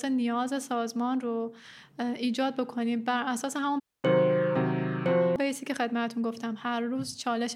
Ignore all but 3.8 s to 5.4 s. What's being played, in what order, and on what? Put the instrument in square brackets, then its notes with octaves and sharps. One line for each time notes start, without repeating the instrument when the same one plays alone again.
[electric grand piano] C3 D#3 F#3 C4 [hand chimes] C5
[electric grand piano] C3 D#3 F#3 C4
[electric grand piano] F3 C4 F#4 [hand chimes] C5